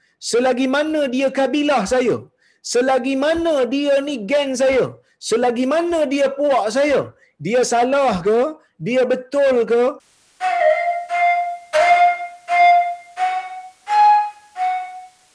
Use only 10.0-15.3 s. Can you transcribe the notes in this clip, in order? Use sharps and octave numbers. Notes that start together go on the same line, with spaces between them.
F#5
F5
D#5
F5
F5
D#5
F5
F5
F#5
G#5
F#5